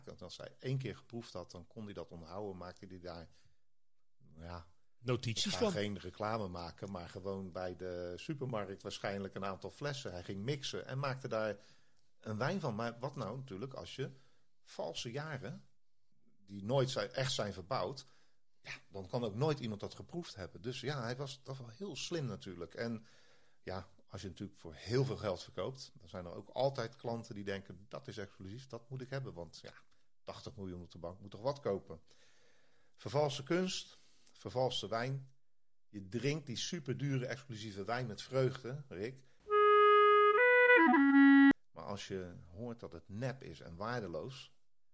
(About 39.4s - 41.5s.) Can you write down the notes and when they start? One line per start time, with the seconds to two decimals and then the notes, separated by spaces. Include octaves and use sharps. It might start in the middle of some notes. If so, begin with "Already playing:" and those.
39.49 G#4
40.33 G#4
40.38 B4
40.68 B4
40.78 E4
40.87 B3
40.93 E4
40.97 C#4
41.11 C#4